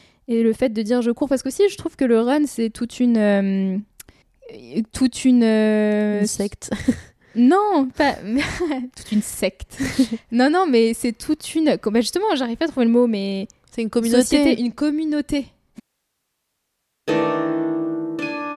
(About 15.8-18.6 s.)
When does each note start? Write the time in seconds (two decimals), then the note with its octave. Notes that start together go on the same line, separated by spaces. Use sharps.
17.08 D#3 E3 A3 D4
18.19 D4 G#5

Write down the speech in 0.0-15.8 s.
et le fait de dire je cours, parce qu'aussi je trouve que le run c'est toute une, euh, toute une, euh, Une secte. non, pas toute une secte. non, non, mais c'est toute une. bah, justement, j'arrive pas à trouver le mot, mais C'est une communauté. Société, une communauté.